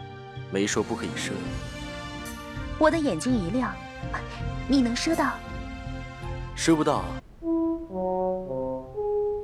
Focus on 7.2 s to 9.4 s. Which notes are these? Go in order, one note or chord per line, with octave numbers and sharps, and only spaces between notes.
E4
F#3
C3
G#4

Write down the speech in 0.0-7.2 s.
没说不可以赊。”我的眼睛一亮：“你能赊到？赊不到